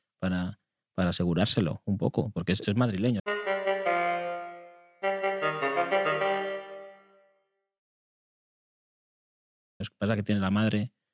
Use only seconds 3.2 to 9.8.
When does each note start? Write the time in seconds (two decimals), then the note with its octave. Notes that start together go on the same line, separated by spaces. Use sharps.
3.27 G#3
3.47 G3
3.66 G3
3.86 F3
5.03 G3
5.23 G3
5.42 D#3
5.62 C#3
5.77 F3
5.91 G3
6.05 D#3
6.20 G3